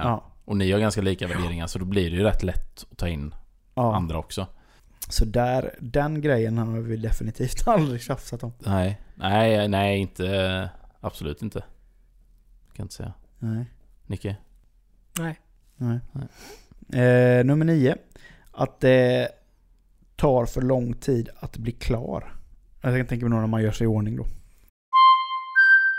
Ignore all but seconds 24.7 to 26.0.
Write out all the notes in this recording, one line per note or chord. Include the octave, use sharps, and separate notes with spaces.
C6
G6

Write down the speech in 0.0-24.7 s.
Ja. Och ni har ganska lika värderingar, så då blir det ju rätt lätt att ta in ja. andra också. Så där, den grejen har vi definitivt aldrig tjafsat om. Nej, nej, nej, inte... Absolut inte. Kan jag inte säga. Nej. Nicke? Nej. Nej. Eh, nummer nio. Att det tar för lång tid att bli klar. Jag kan tänka mig nog när man gör sig i ordning då.